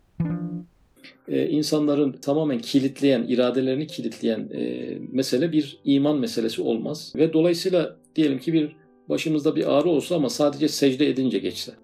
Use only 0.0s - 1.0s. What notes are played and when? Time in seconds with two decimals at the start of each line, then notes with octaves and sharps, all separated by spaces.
0.20 E3
0.25 D4
0.30 F3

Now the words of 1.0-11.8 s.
e, insanların tamamen kilitleyen, iradelerini kilitleyen e, mesele bir iman meselesi olmaz. Ve dolayısıyla diyelim ki bir başımızda bir ağrı olsa ama sadece secde edince geçse.